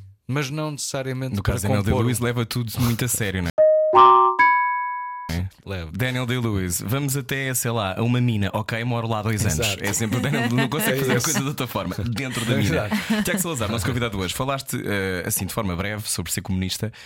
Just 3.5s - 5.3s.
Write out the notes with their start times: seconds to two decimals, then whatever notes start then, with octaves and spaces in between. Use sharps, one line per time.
3.58 D#5
3.93 F#4 G5 A#5 C6 D6
4.39 B5 G#6 C#7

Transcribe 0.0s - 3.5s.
Mas não necessariamente No para caso, Daniel compor Day-Lewis leva tudo muito a sério, não